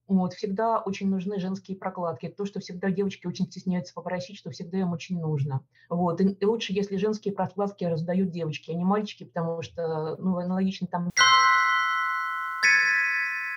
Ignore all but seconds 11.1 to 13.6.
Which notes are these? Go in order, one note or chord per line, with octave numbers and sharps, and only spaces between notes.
C6 E6 F#6 G6 B6 C7
G#6 A6 B6 C#7 D#7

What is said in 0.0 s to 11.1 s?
Вот, всегда очень нужны женские прокладки. То, что всегда девочки очень стесняются попросить, что всегда им очень нужно. Вот. И, лучше, если женские прокладки раздают девочки, а не мальчики, потому что, ну, аналогично там